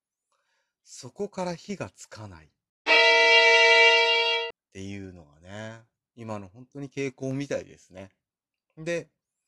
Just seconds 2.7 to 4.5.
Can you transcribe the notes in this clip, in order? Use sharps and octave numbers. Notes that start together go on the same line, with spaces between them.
A#4 E5